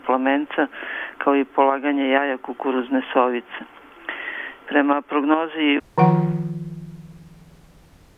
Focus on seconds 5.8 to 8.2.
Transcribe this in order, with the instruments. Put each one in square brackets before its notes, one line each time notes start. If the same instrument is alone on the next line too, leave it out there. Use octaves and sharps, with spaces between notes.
[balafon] D#3 F3 F4 F#5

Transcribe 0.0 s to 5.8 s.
plamenca, kao i polaganje jaja kukuruzne sovice. Prema prognozi